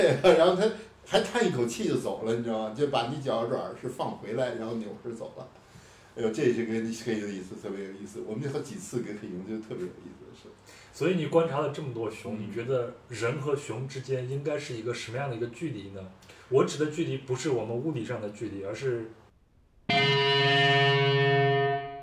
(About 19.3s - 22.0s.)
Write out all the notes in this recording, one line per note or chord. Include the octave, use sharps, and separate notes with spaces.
G#4 F5